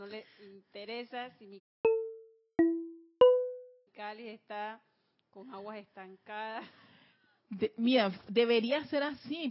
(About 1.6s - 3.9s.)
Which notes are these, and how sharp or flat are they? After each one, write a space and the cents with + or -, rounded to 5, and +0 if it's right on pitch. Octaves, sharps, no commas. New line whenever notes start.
A4 +30
E4 +15
B4 +20